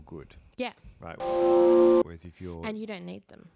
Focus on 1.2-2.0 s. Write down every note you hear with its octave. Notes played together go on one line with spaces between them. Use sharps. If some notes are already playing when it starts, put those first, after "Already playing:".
Already playing: F3 G3
A#2
C4
F3
A#3
A#2
F3 D4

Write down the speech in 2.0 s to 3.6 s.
Whereas if you're, and you don't need them.